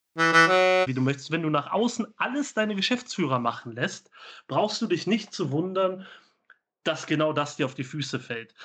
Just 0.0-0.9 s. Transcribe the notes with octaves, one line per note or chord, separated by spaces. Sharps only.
E3
E3
F#3